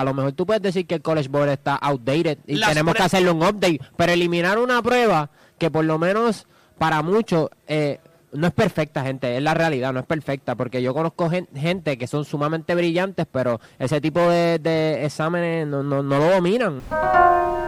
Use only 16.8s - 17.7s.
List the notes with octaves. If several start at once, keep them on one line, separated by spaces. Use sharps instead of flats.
D#4
F#4
F4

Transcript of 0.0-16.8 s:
A lo mejor tú puedes decir que el College Board está outdated y tenemos que hacerle un update, pero eliminar una prueba que por lo menos para muchos eh, no es perfecta, gente, es la realidad, no es perfecta, porque yo conozco gen- gente que son sumamente brillantes, pero ese tipo de, de exámenes no, no, no lo dominan,